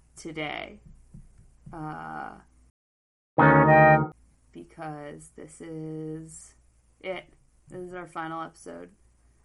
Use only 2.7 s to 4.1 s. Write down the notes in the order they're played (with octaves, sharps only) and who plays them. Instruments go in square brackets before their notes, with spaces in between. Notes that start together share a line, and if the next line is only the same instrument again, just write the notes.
[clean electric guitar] D2 D#3 [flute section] C#4
[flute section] D#5 G5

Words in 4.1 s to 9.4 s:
because this is it. This is our final episode.